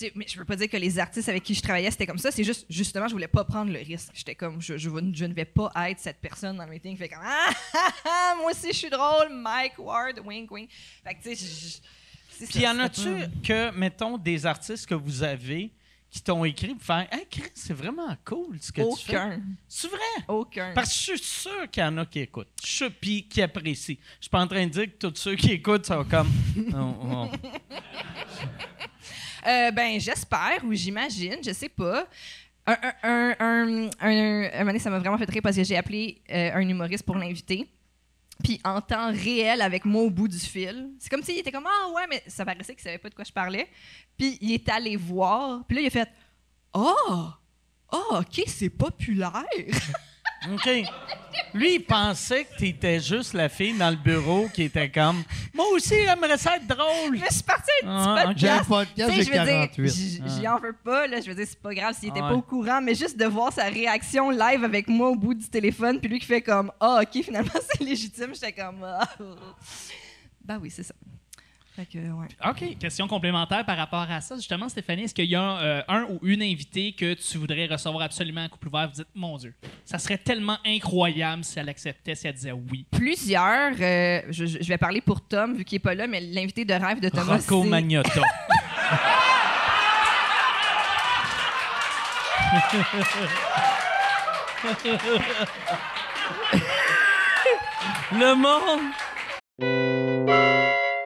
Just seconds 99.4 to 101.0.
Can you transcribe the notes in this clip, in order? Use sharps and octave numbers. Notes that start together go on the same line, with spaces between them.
C3 B4
G#4 C#5 F5 B5 E6